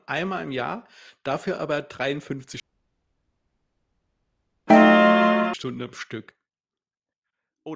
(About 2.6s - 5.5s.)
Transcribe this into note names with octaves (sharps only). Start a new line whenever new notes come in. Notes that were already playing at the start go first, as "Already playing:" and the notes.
F#3 A3 D#4 F4 D#5 E5 G5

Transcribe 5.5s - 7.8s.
Stunden am Stück. Oh,